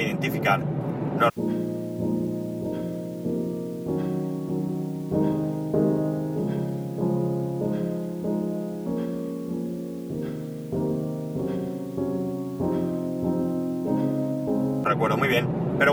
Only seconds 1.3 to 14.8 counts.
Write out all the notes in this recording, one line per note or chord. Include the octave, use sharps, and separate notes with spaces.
A#2 F3 G#3 D#4
A#2 F3 G#3 D#4
C3 F3 A#3 D#4
C3 F3 A#3 D#4
D#3 F#3 C#4
D#3 F#3 C#4
C3 D#3 G#3 D#4
C3 D#3 G#3 D#4
C#3 F3 G#3
C#3 F3 G#3
F3 G#3 D#4
F3 G#3 D#4
F3 A#3 C#4
F3 A#3 C#4
C3 D#3 A#3
C3 D#3 A#3
C3 F#3 C#4
C3 F#3 C#4
C3 F3 C4 D#4
C3 F3 C4 D#4
C#3 G#3 C4 D#4
C#3 G#3 C4 D#4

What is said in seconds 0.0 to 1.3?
a identificar, no